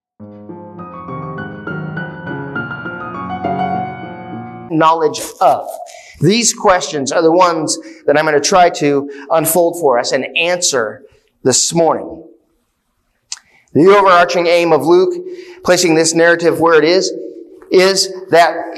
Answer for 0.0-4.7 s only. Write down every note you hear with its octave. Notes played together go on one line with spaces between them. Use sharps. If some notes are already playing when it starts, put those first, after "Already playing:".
G#2
F3
F2 D#6
C#6
C3 D#3 C#6
C#6
G#2 F#6
D#3 F#3 F6
F2 F#6
C#3 F3 F#6
A#2 F6
F6
F3 F6
D#6
F#2 C#6
F#5
C#3 F#3 F5
F#5
A#2
F3
A#2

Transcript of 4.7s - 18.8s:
knowledge of. These questions are the ones that I'm going to try to unfold for us and answer this morning. The overarching aim of Luke, placing this narrative where it is, is that